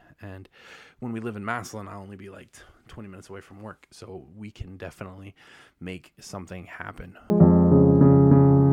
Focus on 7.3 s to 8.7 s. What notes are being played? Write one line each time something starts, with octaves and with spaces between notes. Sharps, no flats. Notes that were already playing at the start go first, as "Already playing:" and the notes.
Already playing: F3 G#3
F2
C#3
C#3
C#3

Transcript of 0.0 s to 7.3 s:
And when we live in Massillon, I'll only be like 20 minutes away from work, so we can definitely make something happen.